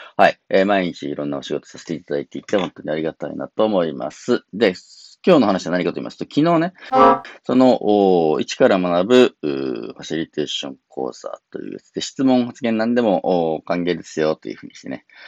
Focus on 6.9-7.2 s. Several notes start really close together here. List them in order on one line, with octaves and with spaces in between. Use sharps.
C4 C#3 A#3